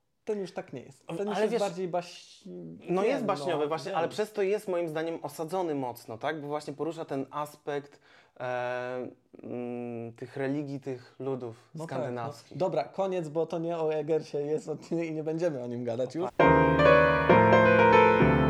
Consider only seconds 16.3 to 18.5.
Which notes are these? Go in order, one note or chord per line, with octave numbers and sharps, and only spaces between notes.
D#2 C#3 E3 A#4 C5
D5
B4 C#5
A2 F3 A#4 C5
C5
B4
A#4
A4 B4
D2 C3 F3